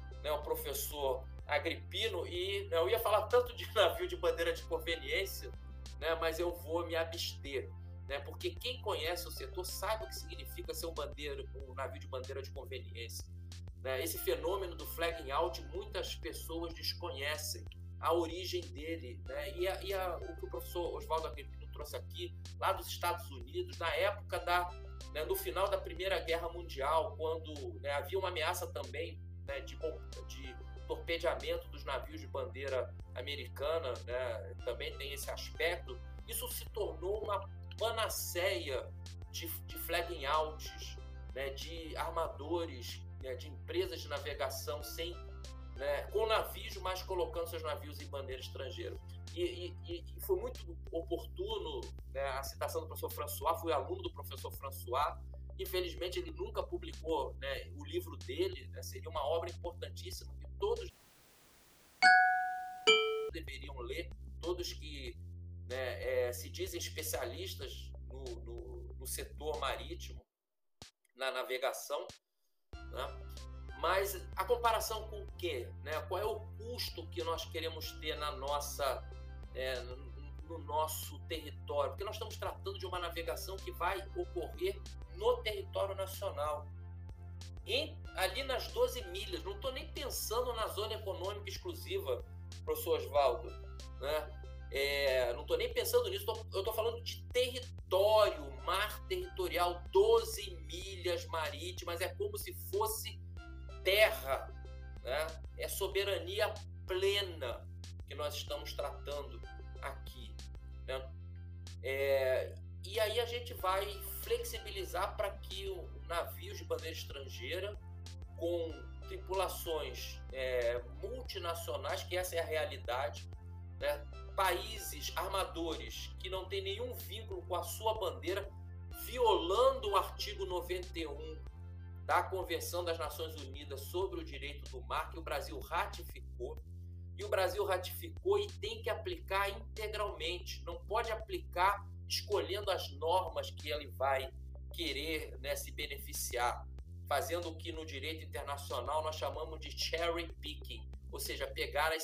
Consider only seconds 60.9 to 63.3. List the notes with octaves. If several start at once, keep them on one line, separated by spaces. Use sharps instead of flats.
F#5 F#6 G#6
A4 D7 G7